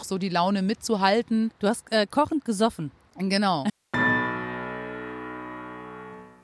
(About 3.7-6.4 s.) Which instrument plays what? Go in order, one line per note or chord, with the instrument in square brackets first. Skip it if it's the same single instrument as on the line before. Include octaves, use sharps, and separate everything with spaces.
[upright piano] B1 B2 B5 A6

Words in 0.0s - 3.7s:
so die Laune mitzuhalten. Du hast äh, kochend gesoffen. Genau.